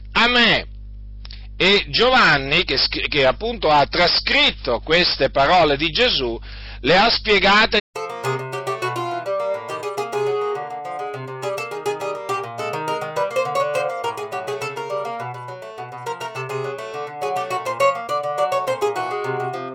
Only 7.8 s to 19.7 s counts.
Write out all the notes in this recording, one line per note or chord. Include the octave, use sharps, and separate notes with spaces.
F3 A4
A#3
C3 G#4
C3
F#3 G4
A3 G4
B2 F#4
B2 F4
E3
G3
A#3
A2
D#3 G4
G3 G#4
A#3 G#4
C3 G#4
F#3
A#3
D3
D3
F3
G#3
C3
C3
G3 G#4
A#3 A4
D#3 G#4
D#3 G#4
G3 G#4
A#3
A#2 G4
A#2
G#3 A4
D#3
G#3 A#4
D#3
G3 B4
A#3
C5
D3
C#5
D3
F3 C5
A#3
A2 A#4
A2 G#4
F#3 G4
A3 G#4
C#3 A4
C#3 A#4
G3
A#3
B2
B2
F#3
A3
B2
B2
F3 A#4
A3 A#4
C3 A4
C3 G#4
F#3
A3
D3
D3
F#3 G#4
A3 G4
A#2 F#4
A#2 C5
F3 C#5
A#3
D3 D5
D3
F#3 D5
A3 C#5
A#2 C5
A#2 G#4
E3 F#4
G#3
C3
C3
F3